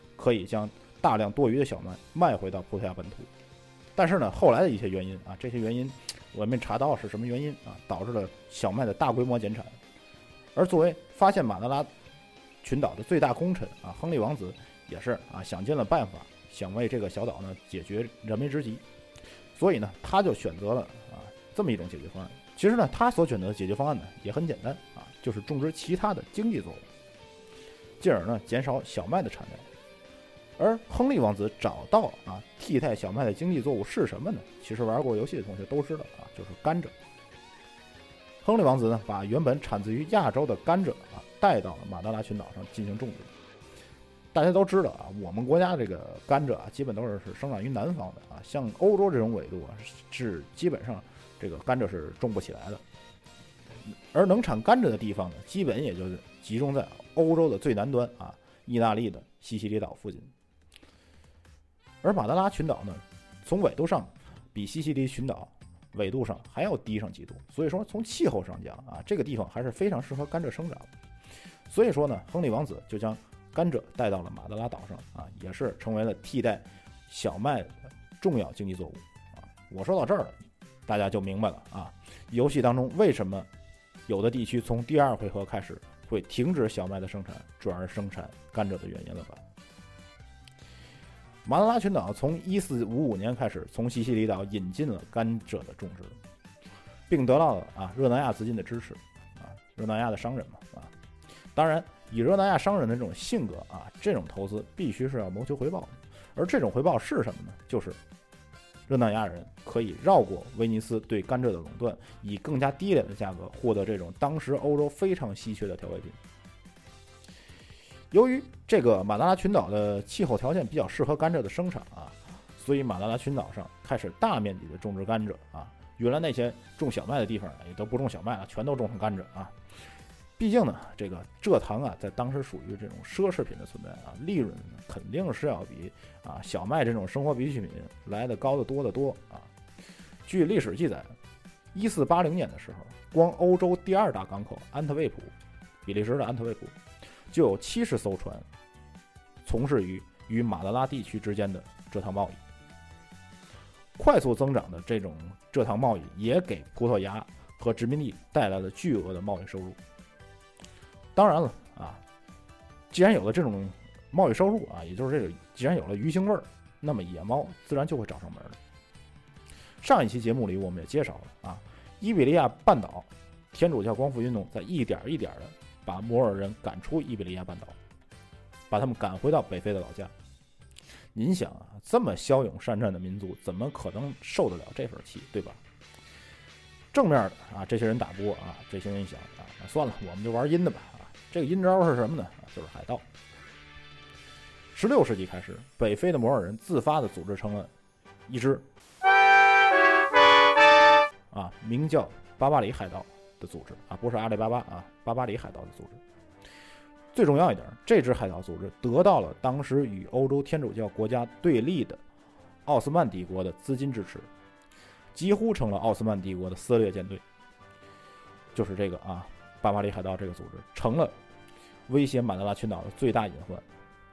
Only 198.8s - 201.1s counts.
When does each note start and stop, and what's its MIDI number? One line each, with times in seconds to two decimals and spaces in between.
199.04 199.66 67
199.04 199.66 69
199.04 199.66 71
199.04 199.66 79
199.70 200.02 64
199.70 200.02 66
199.70 200.02 67
199.70 200.02 73
200.12 200.49 62
200.12 200.49 68
200.12 200.49 71
200.12 200.49 74
200.12 200.49 85
200.56 200.98 63
200.56 200.98 69
200.56 200.98 74
200.56 200.98 81